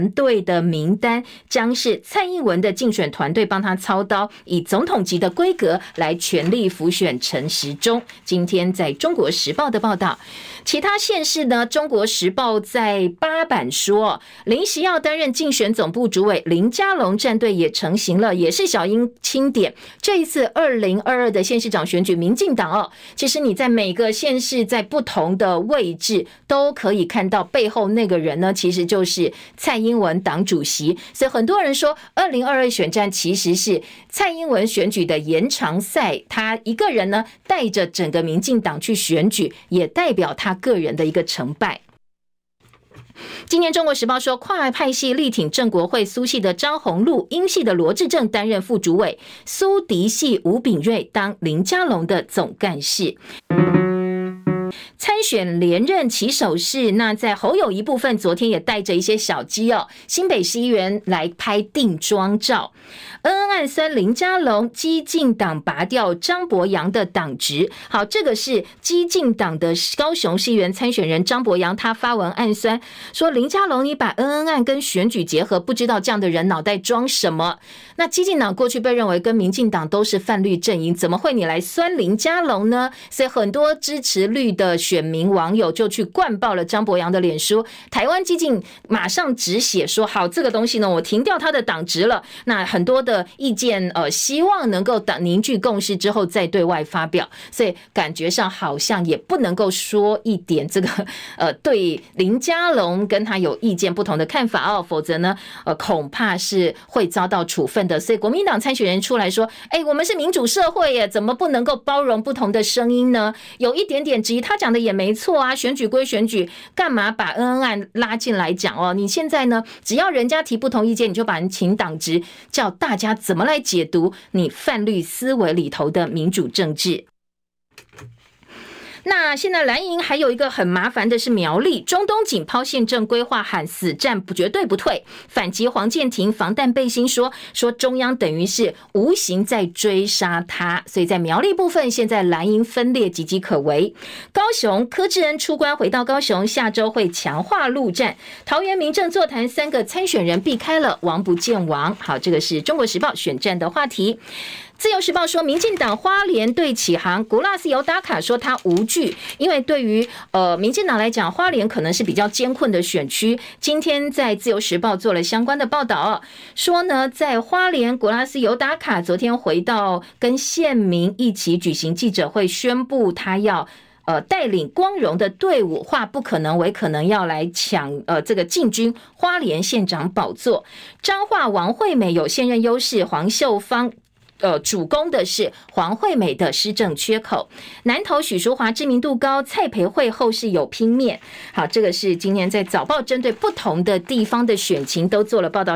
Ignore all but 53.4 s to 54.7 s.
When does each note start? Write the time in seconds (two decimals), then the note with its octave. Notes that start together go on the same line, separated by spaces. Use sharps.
53.50 F3
53.58 F#3
53.67 F3
53.74 F#3
54.47 F#3